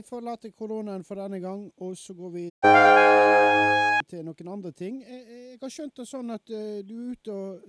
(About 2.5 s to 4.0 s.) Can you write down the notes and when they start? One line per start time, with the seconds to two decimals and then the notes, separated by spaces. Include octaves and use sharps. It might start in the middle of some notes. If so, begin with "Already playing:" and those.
2.64 G#2 G5
2.74 F5
2.84 G5
2.96 G#5